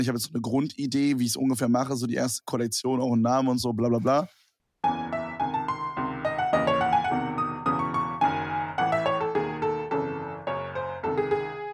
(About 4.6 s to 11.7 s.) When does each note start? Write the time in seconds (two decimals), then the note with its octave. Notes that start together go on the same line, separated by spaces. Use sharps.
4.84 F#1 E2 C#3 E3 G#5
5.13 E5
5.40 C#2 C3 D#3 G#5
5.54 A5
5.68 C6
5.97 C#2 C3 D#3
6.25 D#5
6.38 F#5
6.53 D#2 C#3 E3 D#5
6.67 C#5
6.81 F#5
6.93 G#5
7.04 F#5
7.10 E1 E2 C3 D#3
7.38 D#6
7.66 E1 E2 C#3 E3 D#6
7.79 C#6
7.94 C#6
8.21 F#1 F#2 D#3 G#5
8.78 A1 A2 E3 F#5
8.92 E5
9.06 C#5
9.20 A4
9.35 E1 D#2 D#3 G#4
9.62 A4
9.91 G#1 F#2 C#3 E3 A4
10.47 F#1 F#2 C#3 C#5
10.75 C5
11.03 C#2 C3 D#3 A4
11.17 G#4
11.31 G#4